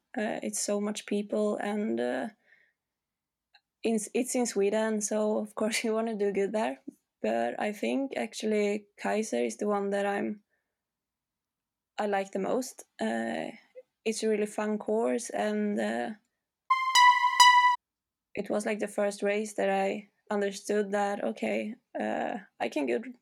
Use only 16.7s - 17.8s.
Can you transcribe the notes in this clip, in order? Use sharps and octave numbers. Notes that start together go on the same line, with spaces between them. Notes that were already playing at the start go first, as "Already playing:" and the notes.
Already playing: C6
B5
B5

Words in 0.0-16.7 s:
Uh, it's so much people and uh, in, it's in Sweden, so of course you want to do good there. But I think actually Kaiser is the one that I'm I like the most. Uh, it's a really fun course, and uh,